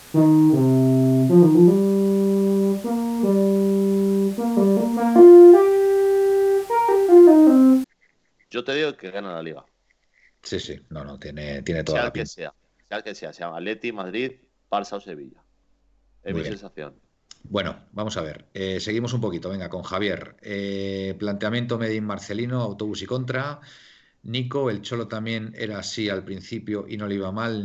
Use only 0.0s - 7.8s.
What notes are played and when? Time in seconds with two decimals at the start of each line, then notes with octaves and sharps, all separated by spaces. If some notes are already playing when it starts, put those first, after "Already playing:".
0.14 D#3
0.53 C3
1.29 F3
1.42 D#3
1.55 F3
1.67 G3
2.84 A#3
3.23 G3
4.38 A#3
4.57 G3
4.77 A#3
4.97 A#3
5.16 F4
5.53 G4
6.70 A#4
6.88 G4
7.08 F4
7.27 D#4
7.47 C4